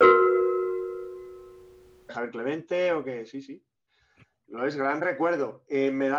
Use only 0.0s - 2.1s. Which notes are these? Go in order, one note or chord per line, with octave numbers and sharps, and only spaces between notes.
F#4 A#4 B4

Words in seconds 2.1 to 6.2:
Javier Clemente o que sí, sí. Lo es, gran recuerdo. Eh, me da